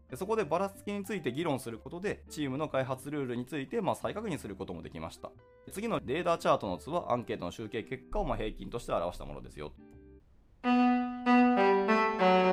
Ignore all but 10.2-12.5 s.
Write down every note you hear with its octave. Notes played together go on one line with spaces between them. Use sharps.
B3
B3
G3
A3
F#3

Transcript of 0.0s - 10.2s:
そこでばらつきについて議論することで、チームの開発ルールについてまあ再確認することもできました。次のレーダーチャートの図はアンケートの集計結果をまあ平均として表したものですよ。